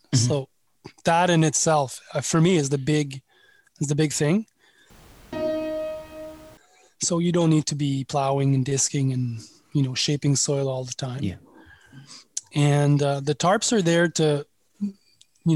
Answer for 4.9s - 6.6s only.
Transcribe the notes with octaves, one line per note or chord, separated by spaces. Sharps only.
D#4